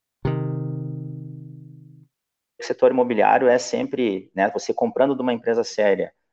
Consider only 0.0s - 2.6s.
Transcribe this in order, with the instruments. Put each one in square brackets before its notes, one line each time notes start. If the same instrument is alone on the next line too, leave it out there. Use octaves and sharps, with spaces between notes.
[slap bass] C3 D#3